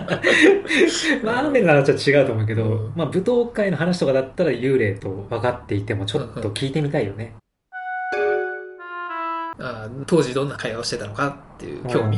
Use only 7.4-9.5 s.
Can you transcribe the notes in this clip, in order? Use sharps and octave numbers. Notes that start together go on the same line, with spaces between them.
F#5
F#4 G#4 D5
F4
E4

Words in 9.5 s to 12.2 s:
あー当時どんな会話をしてたのかっていう興味。